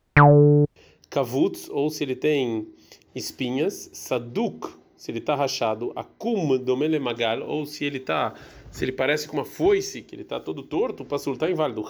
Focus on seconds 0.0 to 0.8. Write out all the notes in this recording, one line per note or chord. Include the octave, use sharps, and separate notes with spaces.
D3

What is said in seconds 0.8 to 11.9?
Kavuts, ou se ele tem espinhas, saduk, se ele está rachado, akum domele magal, ou se ele tá, se ele parece com uma foice, que ele está todo torto, o passul está inválido.